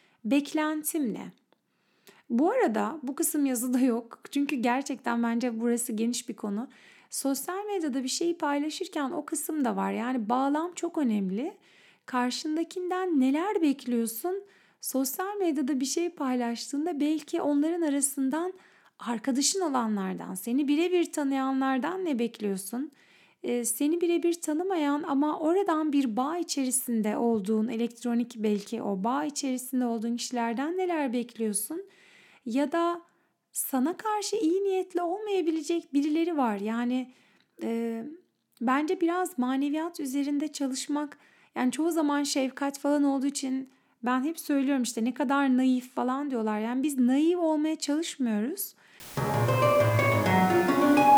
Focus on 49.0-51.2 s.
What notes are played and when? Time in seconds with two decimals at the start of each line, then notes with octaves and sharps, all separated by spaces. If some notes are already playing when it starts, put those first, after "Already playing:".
49.17 C#2
49.34 A#2
49.48 C5
49.62 D5
49.80 A2
49.99 C#5
50.12 G#2
50.26 F#3
50.50 F4
50.68 C#4
50.81 D4
50.97 G#5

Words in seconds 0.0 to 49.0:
beklentim ne? Bu arada bu kısım yazıda yok. Çünkü gerçekten bence burası geniş bir konu. Sosyal medyada bir şeyi paylaşırken o kısım da var. Yani bağlam çok önemli. Karşındakinden neler bekliyorsun? Sosyal medyada bir şey paylaştığında belki onların arasından arkadaşın olanlardan, seni birebir tanıyanlardan ne bekliyorsun? Ee, seni birebir tanımayan ama oradan bir bağ içerisinde olduğun, elektronik belki o bağ içerisinde olduğun kişilerden neler bekliyorsun? Ya da sana karşı iyi niyetli olmayabilecek birileri var. Yani e, bence biraz maneviyat üzerinde çalışmak, yani çoğu zaman şefkat falan olduğu için ben hep söylüyorum işte ne kadar naif falan diyorlar. Yani biz naif olmaya çalışmıyoruz.